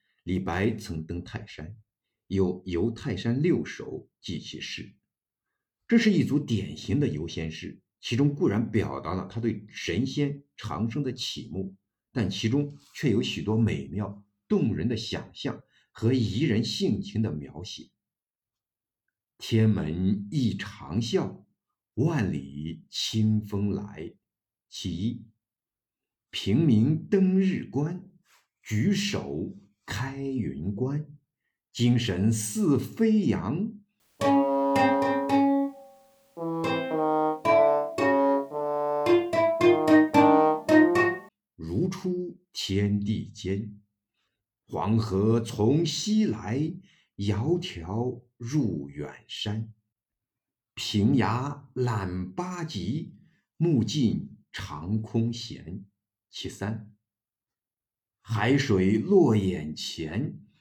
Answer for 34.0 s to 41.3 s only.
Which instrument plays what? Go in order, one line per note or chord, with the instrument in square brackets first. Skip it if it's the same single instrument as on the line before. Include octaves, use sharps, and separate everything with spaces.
[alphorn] C#3 [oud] C#4
[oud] C4
C4
C#4
[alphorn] E3
[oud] C4
[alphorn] D#3
[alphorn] D3 [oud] E4
[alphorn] C#3 [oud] F#4
[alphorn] D3
[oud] F4
E4
[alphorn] D#3 [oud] F4
[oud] D#4
[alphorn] D#3 [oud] D4
[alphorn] F3 [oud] D#4
[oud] F#4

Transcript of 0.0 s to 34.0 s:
李白曾登泰山，有游泰山六首记其事。这是一组典型的游仙诗，其中固然表达了他对神仙长生的启慕，但其中却有许多美妙动人的想象和怡人性情的描写。天门一长啸。万里清风来，其一。平明登日关，举手开云关。精神似飞扬，